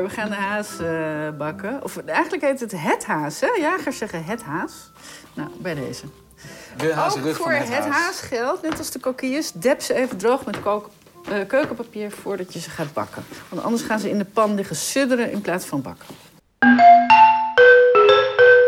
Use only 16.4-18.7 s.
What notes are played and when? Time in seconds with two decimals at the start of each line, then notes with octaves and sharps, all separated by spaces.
16.62 B3
16.79 F5
17.10 A5
17.58 B4
17.95 G#4
18.09 C5
18.39 B4